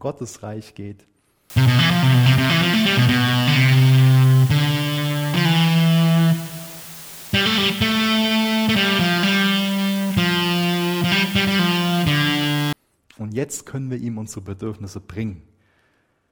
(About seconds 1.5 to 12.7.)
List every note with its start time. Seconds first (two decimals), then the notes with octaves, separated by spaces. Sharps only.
1.57 C3
1.67 B2
1.79 E3
1.91 F3
2.03 C3
2.14 B2
2.26 C3
2.38 C3
2.50 E3
2.61 F3
2.73 A3
2.85 G3
2.97 B2
3.09 B2
3.47 D3
3.56 C3
4.50 D3
5.34 F3
5.45 E3
7.34 G3
7.46 A3
7.58 G3
7.81 A3
8.69 A3
8.76 G3
8.99 F3
9.23 G3
10.17 F3
11.04 F3
11.12 G3
11.36 G3
11.47 G3
11.59 F3
12.07 D3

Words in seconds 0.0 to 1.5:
Gottes Reich geht.